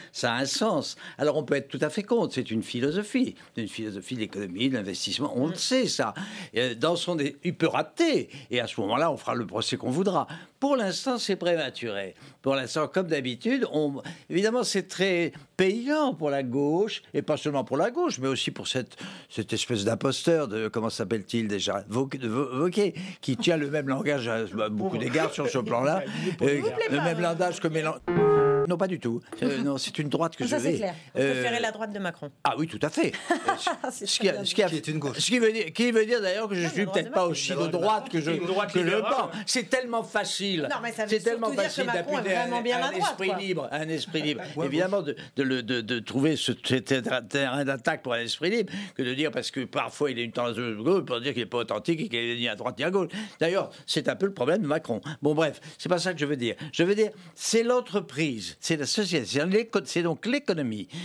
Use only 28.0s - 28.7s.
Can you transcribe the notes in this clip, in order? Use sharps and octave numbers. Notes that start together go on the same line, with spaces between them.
F3
D#3 G#4
D3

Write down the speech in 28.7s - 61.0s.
Non, pas du tout. Euh, non, c'est une droite que Ça, je c'est vais. clair. Vous Euh, préférez la droite de Macron ah oui, tout à fait. Euh, C'est ce, qui, a- bien ce qui a- Qui est une gauche. ce qui veut dire, qui veut dire d'ailleurs que je Non, suis peut-être pas aussi de droite que je, que le pense. C'est tellement facile. Non, mais ça veut c'est tellement surtout dire que facile Macron est d'appuyer vraiment un, bien à un droite, esprit libre, un esprit libre. Évidemment, de, de- de trouver ce terrain d'attaque pour un esprit libre, que de dire parce que parfois il a une tendance de gauche pour dire qu'il n'est pas authentique et qu'il est ni à droite ni à gauche. D'ailleurs, c'est un peu le problème de Macron. Bon, bref, c'est pas ça que je veux dire. Je veux dire, c'est l'entreprise, c'est la société, c'est donc l'économie